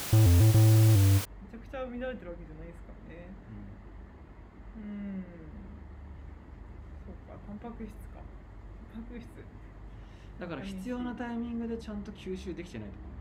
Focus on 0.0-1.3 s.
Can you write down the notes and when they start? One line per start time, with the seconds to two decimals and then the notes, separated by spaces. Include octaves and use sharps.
0.13 A2
0.26 F2
0.40 A2
0.54 A2
0.95 G2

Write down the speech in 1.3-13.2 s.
めちゃくちゃ乱れてるわけじゃないですからね。うん。そうかタンパク質か。タンパク質。うんだから必要なタイミングでちゃんと吸収できてないとか